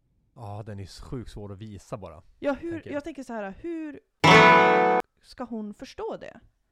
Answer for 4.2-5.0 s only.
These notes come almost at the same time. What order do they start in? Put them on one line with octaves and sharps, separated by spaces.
E3 F#3 A3 B3